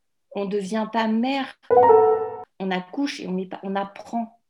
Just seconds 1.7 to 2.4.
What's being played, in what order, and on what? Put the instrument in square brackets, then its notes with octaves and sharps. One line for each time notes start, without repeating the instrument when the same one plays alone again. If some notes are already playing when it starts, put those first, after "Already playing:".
[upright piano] B4
F#5
A#5
A4